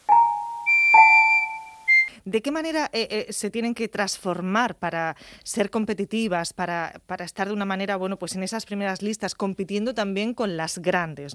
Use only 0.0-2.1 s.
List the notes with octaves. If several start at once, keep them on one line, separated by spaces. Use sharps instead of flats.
G#5 A#5
D7
F#5 G5 A5
C7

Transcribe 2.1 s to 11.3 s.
¿De qué manera eh, se tienen que transformar para ser competitivas, para, para estar de una manera, bueno, pues en esas primeras listas, compitiendo también con las grandes?